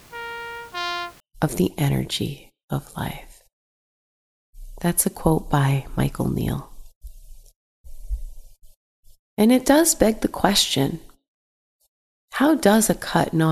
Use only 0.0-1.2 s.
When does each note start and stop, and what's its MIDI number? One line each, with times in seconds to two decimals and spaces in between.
0.13 0.67 70
0.74 1.07 65